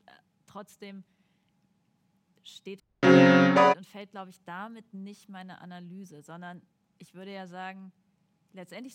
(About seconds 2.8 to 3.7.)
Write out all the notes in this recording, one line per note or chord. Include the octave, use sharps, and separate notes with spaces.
C#3 F#3 C4 C#4
G#4 C#5 D5 F#5 B5 D#6